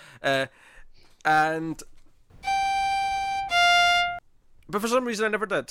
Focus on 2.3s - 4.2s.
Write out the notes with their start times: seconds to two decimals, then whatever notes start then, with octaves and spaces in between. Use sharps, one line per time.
2.44 G5
3.49 F5